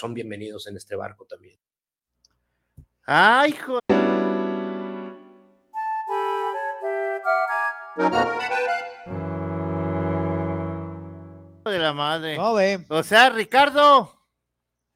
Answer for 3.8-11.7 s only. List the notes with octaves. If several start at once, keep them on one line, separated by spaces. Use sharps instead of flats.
G3 B3 C#4 D4 E4 F#4
A5
G4 A4 G#5 B5
C#5 A5
G4 E5
E5 F#5 D6 F6
G#5 A#5 D6 G#6
F#3 C#4 D#4 A#4
F2 B2 A#3 F#4 A#5 F6
A#4
F#5 A5 B5
B4 G5 A5
F5 F#6
F#2 E3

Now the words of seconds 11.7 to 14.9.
de la madre! No, ve. O sea, Ricardo.